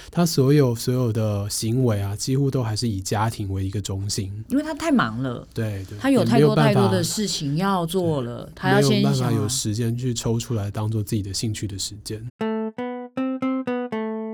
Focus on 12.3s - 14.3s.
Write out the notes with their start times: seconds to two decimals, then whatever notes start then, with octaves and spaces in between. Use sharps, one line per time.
12.41 A3
12.78 B3
13.17 C4
13.42 C4
13.67 B3
13.92 A3